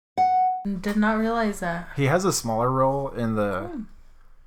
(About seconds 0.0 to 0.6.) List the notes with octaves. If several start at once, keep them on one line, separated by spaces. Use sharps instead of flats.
F#5